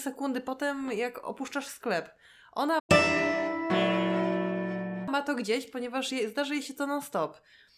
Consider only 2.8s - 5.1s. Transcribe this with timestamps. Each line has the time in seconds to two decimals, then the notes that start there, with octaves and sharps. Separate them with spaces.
2.91 G2 D4 E4 D5 E5
3.70 A#2 F#3 A3